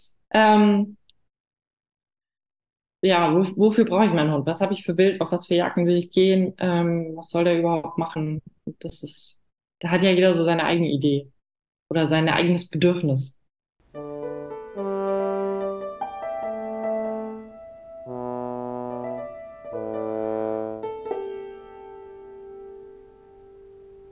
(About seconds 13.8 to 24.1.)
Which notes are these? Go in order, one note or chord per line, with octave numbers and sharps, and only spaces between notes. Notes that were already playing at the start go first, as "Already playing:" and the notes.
D3 D5
B4
A4
G3 D5
D5
E5
D5
D5
G5
E5
A3 E5
E5
E5
B2
D5
E5
D5
D5
A2 B4
D5
A4
A4
G4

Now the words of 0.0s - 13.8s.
Ähm, ja, wo, wofür brauche ich meinen Hund? Was habe ich für Bild? Auf was für Jagden will ich gehen? Ähm, was soll der überhaupt machen? Das ist, da hat ja jeder so seine eigene Idee oder sein eigenes Bedürfnis.